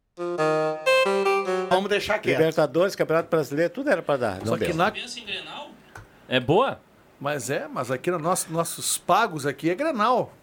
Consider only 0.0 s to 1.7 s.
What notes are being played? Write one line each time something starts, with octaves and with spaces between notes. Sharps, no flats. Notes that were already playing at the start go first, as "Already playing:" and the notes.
F3
D#3
C5
G3
G4
F#3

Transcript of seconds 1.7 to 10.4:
vamos deixar quieto. Libertadores, Campeonato Brasileiro, tudo era pra dar. Não Só que deu. na, É boa? Mas é, mas aqui no nosso, nossos pagos aqui é Grenal.